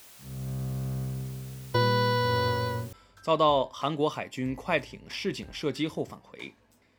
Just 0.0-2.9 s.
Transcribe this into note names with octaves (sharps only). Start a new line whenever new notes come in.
C2
A#2 G3 B4
F#2 A2